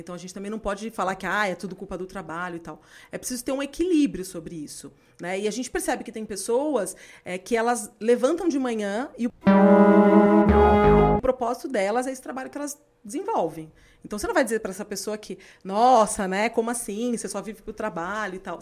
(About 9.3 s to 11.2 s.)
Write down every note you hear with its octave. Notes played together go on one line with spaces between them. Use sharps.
G3 G#3 E4
D2 G#3 G#4
G#1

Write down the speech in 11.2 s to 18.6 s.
propósito delas é esse trabalho que elas desenvolvem. Então você não vai dizer para essa pessoa que, nossa, né, como assim? Você só vive pro trabalho e tal.